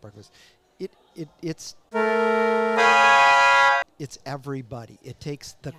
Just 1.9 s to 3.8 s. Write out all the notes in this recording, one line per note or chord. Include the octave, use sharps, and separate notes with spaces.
A3 A#4
C#5 F5 G5 G#5 B5 D#6